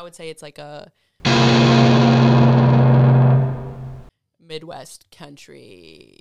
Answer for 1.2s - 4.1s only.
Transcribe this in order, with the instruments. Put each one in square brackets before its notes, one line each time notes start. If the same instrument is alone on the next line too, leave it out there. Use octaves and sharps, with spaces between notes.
[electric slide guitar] C3 A#3 E4 F4 G#4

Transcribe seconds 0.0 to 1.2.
would say it's like a